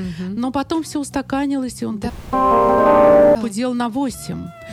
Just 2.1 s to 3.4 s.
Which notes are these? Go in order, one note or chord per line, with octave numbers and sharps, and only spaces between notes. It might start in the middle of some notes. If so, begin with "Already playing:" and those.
G3 C4
A#3
G#2
C4
D#3 D#4
D4
D#3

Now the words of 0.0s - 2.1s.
но потом все все устаканилось, и он да.